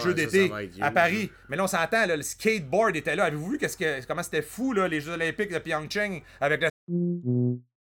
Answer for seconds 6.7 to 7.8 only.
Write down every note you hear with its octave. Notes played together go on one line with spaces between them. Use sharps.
F3
B2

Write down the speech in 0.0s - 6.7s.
Ouais, Jeux d'été à. Paris. Mais là, on s'entend, le skateboard était là. Avez-vous vu qu'est-ce que, comment c'était fou, là, les Jeux Olympiques de Pyeongchang avec le